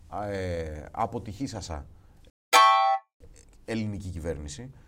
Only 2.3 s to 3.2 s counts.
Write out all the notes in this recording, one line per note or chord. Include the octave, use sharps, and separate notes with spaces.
E5 G5 A5 C#6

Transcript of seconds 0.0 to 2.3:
ε, αποτυχήσασα